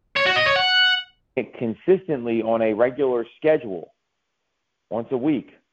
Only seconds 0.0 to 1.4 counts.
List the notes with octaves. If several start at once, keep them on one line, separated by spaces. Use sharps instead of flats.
C#5
F#4
D#5
C#5
F#5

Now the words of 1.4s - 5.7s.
it consistently on a regular schedule, once a week,